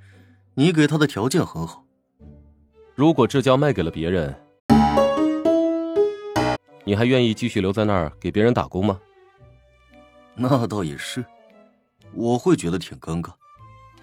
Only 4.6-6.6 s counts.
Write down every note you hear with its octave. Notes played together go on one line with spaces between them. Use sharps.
D2
C#5
D#4
E4
G#4
B1